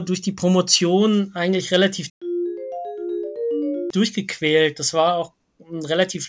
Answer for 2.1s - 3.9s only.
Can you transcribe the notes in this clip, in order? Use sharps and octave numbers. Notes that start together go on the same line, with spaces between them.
F4
G#4
C5
F5
G#4
F4
G#4
D5
A#4
D4
C#5
F4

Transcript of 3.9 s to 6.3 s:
durchgequält. Das war auch ein relativ